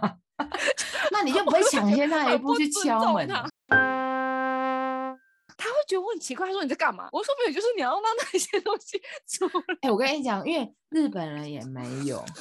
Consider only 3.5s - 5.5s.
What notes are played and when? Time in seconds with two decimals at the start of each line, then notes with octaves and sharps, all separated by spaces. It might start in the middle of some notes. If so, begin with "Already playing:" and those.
3.72 C4 G6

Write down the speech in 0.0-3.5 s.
那你就 不会抢先他一步去敲门啊？